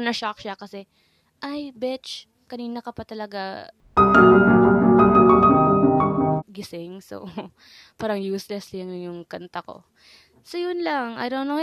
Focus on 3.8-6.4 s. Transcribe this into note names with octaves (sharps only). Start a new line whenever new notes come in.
C2 D#6
A#2 F#3 F6
C2
A#2 F#3
C2
A#2 F#3
C2 D#6
A#2 F#3 D#6
C2 C#6
D#6
C3 D#3
C2
C3 D#3
C2 C#6
C3 D#3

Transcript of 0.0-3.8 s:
na-shock siya kasi, ay, bitch, kanina ka pa talaga